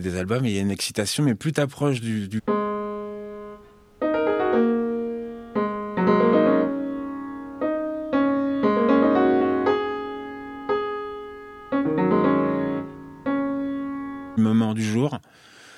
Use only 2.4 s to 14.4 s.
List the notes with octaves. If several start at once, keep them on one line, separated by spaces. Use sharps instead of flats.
G#3
D#4
A#4
G#4
F#4
A#3
G#3
F#3
G#3
A#3
D#4
C#4
D#4
C#4
G#3
A#3
C#4
D#4
F#4
F#4
G#4
G#4
C#4
D#3
F#3
G#3
C#4
C#4